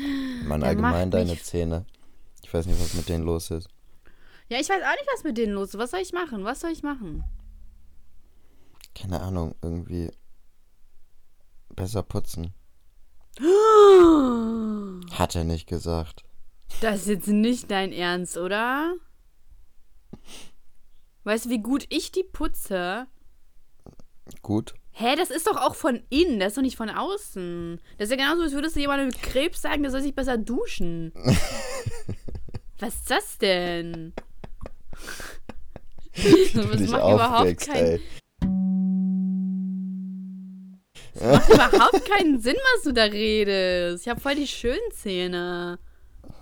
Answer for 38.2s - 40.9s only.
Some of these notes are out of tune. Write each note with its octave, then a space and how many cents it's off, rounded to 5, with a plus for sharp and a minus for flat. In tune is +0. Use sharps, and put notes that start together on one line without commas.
F#3 +30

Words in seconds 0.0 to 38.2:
Man Der allgemein deine Zähne. Ich weiß nicht, was mit denen los ist. Ja, ich weiß auch nicht, was mit denen los ist. Was soll ich machen? Was soll ich machen? Keine Ahnung, irgendwie besser putzen. Hat er nicht gesagt. Das ist jetzt nicht dein Ernst, oder? Weißt du, wie gut ich die putze? Gut. Hä, das ist doch auch von innen, das ist doch nicht von außen. Das ist ja genauso, als würdest du jemandem mit Krebs sagen, der soll sich besser duschen. Was ist das denn? Das macht überhaupt, aufregst, kein, ey.